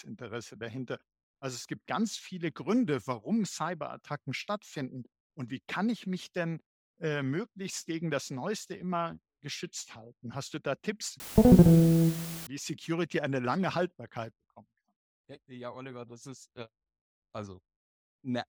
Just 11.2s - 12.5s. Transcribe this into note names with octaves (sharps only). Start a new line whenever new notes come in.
A3
B3
F#3
F3
E3